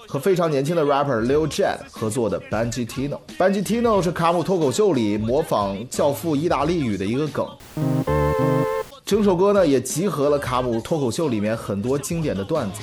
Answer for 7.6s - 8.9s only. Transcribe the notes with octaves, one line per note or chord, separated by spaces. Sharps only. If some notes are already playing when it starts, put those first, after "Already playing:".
C3 D#3
D2 A4 C5
C3 D#3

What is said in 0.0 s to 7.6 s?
和非常年轻的 rapper Lil Jon 合作的 Benji Tino。Benji Tino 是卡姆脱口秀里模仿教父意大利语的一个梗。